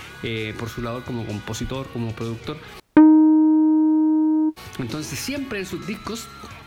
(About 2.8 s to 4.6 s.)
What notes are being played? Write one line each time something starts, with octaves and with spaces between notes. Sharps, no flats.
D#4